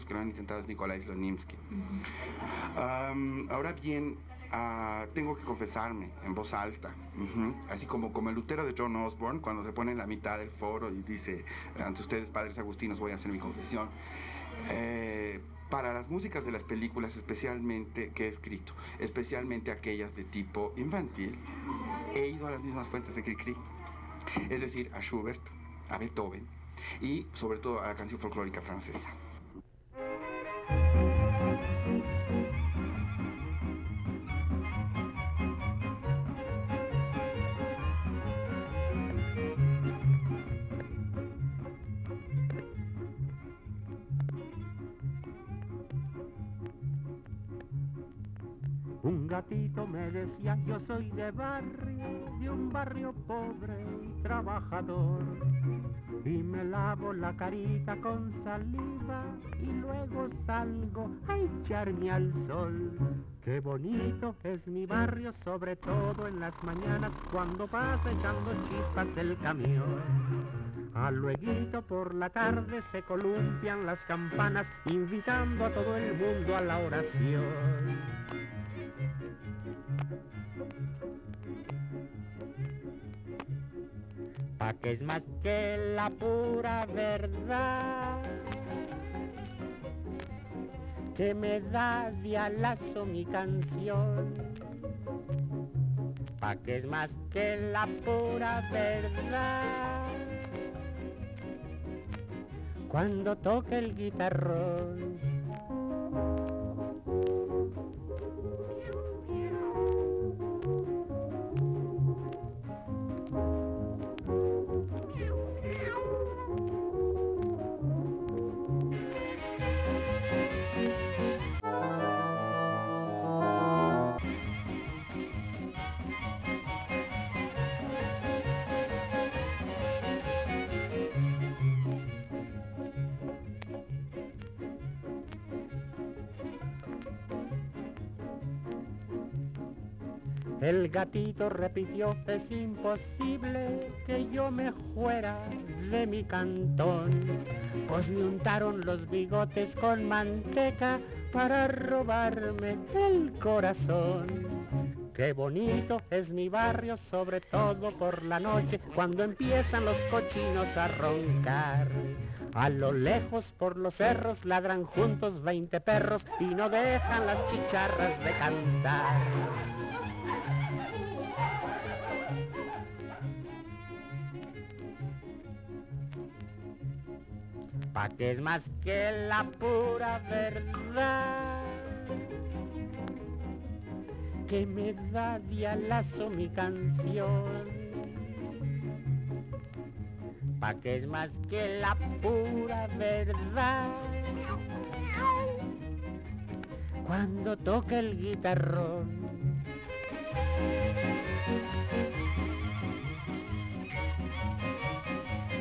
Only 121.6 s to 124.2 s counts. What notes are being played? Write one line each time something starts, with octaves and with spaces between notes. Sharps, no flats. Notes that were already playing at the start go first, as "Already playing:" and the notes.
G#2 A4
B4
E3 C5
E5
G#2 D5
E3
A2
E3
A2
E3
G#2
E3
G#2 F4
E3
E2
B2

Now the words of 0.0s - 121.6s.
que lo han intentado es Nikolai Slonimsky. Ahora bien, ah, tengo que confesarme en voz alta, así como, como el Lutero de John Osborne, cuando se pone en la mitad del foro y dice, ante ustedes, padres agustinos, voy a hacer mi confesión. Eh, para las músicas de las películas especialmente que he escrito, especialmente aquellas de tipo infantil, he ido a las mismas fuentes de Cricri, es decir, a Schubert, a Beethoven y sobre todo a la canción folclórica francesa. Gatito me decía, yo soy de barrio, de un barrio pobre y trabajador. Y me lavo la carita con saliva y luego salgo a echarme al sol. Qué bonito es mi barrio, sobre todo en las mañanas cuando pasa echando chispas el camión. A luego por la tarde se columpian las campanas invitando a todo el mundo a la oración. Pa' que es más que la pura verdad. Que me da de alazo mi canción. Pa' que es más que la pura verdad. Cuando toque el guitarrón